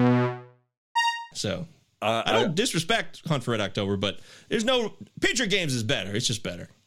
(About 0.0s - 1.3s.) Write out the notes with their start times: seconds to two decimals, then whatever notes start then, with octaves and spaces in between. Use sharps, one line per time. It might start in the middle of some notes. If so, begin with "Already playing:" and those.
Already playing: B2
0.95 A#5